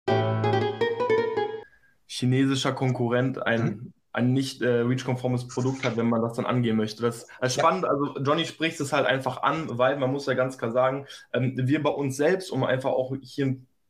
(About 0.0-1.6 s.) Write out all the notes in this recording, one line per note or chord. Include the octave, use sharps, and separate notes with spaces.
A2 E3 A3 C#4 G4
G#4
G4
G#4
A#4
B4
A4
A#4
G#4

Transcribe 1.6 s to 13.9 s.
chinesischer Konkurrent ein mhm ein nicht äh, REACH-konformes Produkt hat, wenn man das dann angehen möchte. Das ist spannend. Ja. Also Johnny spricht es halt einfach an, weil man muss ja ganz klar sagen, ähm, wir bei uns selbst, um einfach auch hier ein